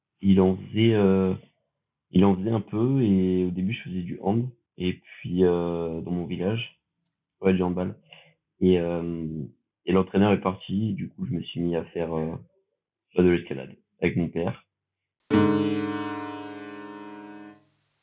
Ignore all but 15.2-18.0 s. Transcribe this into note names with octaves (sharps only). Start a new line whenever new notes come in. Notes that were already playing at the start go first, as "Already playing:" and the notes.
G#2 D3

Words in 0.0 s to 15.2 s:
Il en faisait, euh, il en faisait un peu et au début je faisais du hand et puis euh, dans mon village, ouais du handball. Et euh, et l'entraîneur est parti, du coup je me suis mis à faire euh, de l'escalade avec mon père,